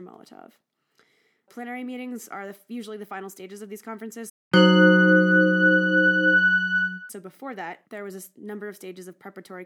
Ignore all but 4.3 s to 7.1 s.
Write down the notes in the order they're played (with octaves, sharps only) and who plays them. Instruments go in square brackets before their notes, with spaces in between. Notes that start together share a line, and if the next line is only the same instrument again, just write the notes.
[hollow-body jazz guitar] F#3 [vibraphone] D#4 C5 [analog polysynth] F#6